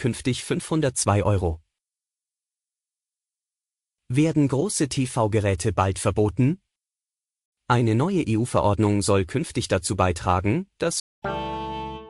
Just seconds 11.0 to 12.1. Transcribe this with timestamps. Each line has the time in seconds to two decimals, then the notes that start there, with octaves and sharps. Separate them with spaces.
11.24 C#2 E3 G3 A3 A4